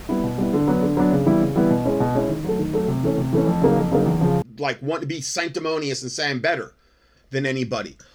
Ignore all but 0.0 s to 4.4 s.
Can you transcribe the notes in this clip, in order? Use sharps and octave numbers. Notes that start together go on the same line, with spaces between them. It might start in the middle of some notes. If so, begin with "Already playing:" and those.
G3 B3 E4
B2
G3 B3 E4
D3
F#3 B3 D4
D3
F#3 B3 D4
C#3
E3 G3 B3 E4
C#3
E3 G3 B3 E4
B2
G#3 C#4 E4
B2
G#3 C#4 E4
D#3
F#3 A3
D#3
F#3 A3
C3
E3 A3 C#4
C3
E3 A3 C#4
F2
C#3 F#3 A#3 D#4
F2
C#3 F#3 A#3 D#4
E2
C#3 F3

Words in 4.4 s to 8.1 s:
like want to be sanctimonious and say I'm better than anybody,